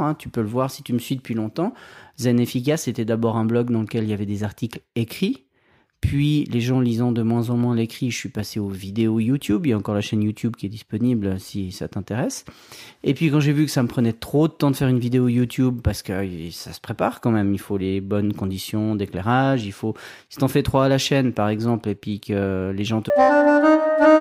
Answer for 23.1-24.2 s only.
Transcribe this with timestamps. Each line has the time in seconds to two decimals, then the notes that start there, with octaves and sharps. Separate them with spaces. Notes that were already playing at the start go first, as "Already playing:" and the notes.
Already playing: D5
23.18 C4
23.29 D4
23.45 D4
23.62 D#4
23.79 D#5
24.00 D4
24.03 D#4